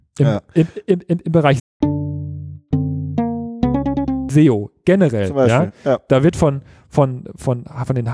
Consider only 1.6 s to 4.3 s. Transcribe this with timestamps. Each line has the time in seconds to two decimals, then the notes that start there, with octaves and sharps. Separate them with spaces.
1.83 F#2 D3 D4
2.73 F#2 D3 C4
3.18 A#3
3.63 C#2 C#3 B3
3.74 C#4
3.86 C#4
3.97 C#4
4.08 C4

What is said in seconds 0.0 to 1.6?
Im, ja. im, im, im, Bereich